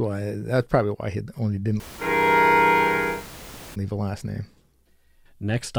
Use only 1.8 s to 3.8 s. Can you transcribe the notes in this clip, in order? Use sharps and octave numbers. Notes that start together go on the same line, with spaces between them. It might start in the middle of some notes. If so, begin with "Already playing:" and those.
G2 E3 G#4 A#4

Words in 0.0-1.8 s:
why. That's probably why he only didn't